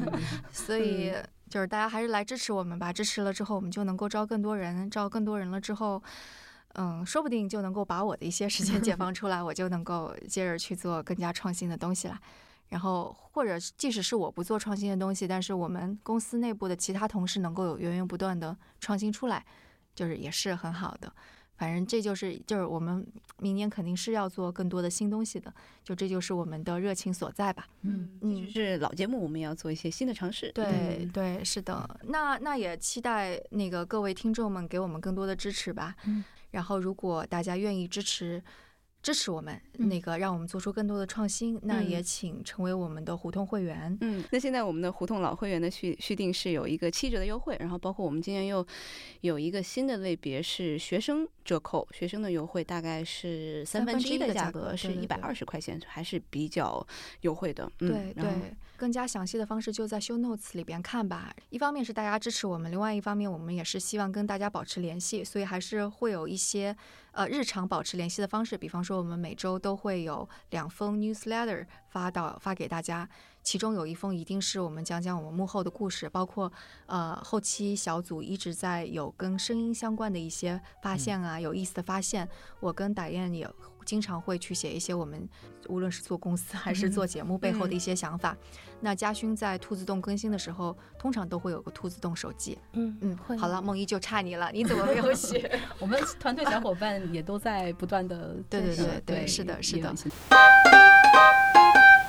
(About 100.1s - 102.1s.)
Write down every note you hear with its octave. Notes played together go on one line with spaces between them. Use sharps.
C5 D#5 G5
F5
G4 G5
G#5
C5 D#5 G5
F4 G#5
G5